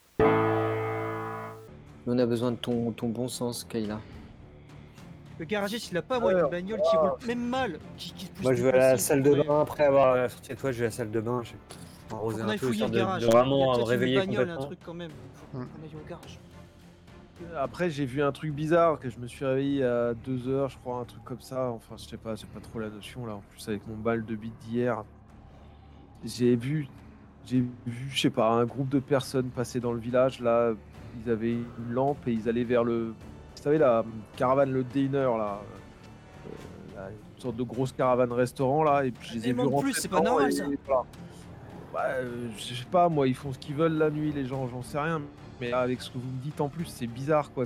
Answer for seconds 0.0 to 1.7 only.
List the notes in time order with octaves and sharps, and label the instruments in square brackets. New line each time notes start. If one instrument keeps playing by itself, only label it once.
[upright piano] A1 A2 [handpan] A4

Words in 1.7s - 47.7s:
Mais on a besoin de ton, ton bon sens, Kayla. Le garagiste, il a pas, moi, Ouais, une bagnole qui roule même mal. Qui, qui pousse Moi, je vais à la possible. salle de Ouais. bain après avoir euh, sorti de toi. Je vais à la salle de bain. Je vais arroser un aille peu fouiller histoire le de, garage. de Il y a vraiment me peut-être une réveiller bagnole, un complètement. truc quand même. Faut Hmm. qu'on aille au garage. Après, j'ai vu un truc bizarre, que je me suis réveillé à 2h, je crois, un truc comme ça. Enfin, je sais pas, j'ai pas trop la notion là. En plus, avec mon bal de bite d'hier, j'ai vu, j'ai vu, je sais pas, un groupe de personnes passer dans le village. Là, ils avaient une lampe et ils allaient vers le, vous savez, la caravane, le diner là. Euh, là, une sorte de grosse caravane restaurant là. Et puis, je les ai vus rentrer plus, c'est pas normal, et ça. voilà. Ouais, euh, je sais pas, moi, ils font ce qu'ils veulent la nuit, les gens, j'en sais rien. Mais là, avec ce que vous me dites en plus, c'est bizarre, quoi.